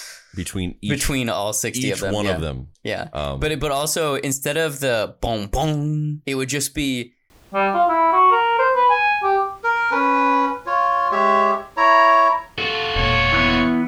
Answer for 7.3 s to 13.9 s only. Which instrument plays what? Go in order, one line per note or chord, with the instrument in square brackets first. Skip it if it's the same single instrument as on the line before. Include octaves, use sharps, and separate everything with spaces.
[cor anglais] G3
F4
E4
F#4
A#4
C5
B4
G#5
G4
[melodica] A#4
C#4 B4
F4 C#5
G#3 G4 C#5 E5
E4 C#5 A#5
[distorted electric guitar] F4 F#4 [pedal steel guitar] A4
[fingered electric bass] E1 A#2 [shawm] C#5
[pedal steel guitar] E3 B3 F#6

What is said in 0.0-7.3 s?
between each, Between all 60 each of them. one yeah. of them. Yeah. Um, But it, but also instead of the boom boom, it would just be